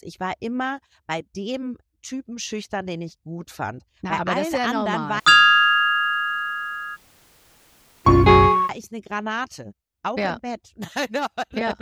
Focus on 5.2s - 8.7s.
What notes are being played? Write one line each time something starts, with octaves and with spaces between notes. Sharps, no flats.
D#6 F6 G#6 F7
F#1 B1 C#4 F4 C#6
F#3 G#4 C#6